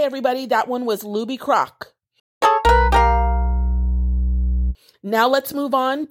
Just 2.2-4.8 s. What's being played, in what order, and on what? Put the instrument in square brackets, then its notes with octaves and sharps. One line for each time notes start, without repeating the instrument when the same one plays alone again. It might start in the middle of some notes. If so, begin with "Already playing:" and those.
[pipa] G#4 A4 C#5
[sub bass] B1 [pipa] A#4 B4
[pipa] G4 A#4 F5